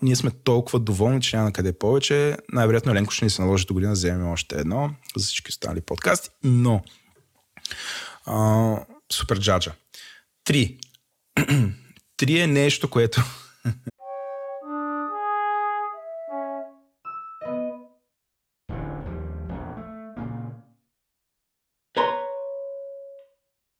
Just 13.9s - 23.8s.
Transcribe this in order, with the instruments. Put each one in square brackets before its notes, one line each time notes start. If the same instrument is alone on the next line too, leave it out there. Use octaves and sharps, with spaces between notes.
[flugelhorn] C#5 [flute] G5
[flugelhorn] D4 [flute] D#6
[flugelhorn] G#4
[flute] E5
[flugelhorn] C#4
[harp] E6
B3 D#5
[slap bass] D1 A1 E2 D3
D#2 F3 G3
E1 A#1 F2
A3
A#2 C#3 A#3
[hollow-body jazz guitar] B4 C#5 A#5 C6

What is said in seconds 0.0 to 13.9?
Ние сме толкова доволни, че няма на къде повече. Най-вероятно Ленко ще ни се наложи до година да вземем още едно за всички останали подкасти. Но а, супер джаджа. Три. Три е нещо, което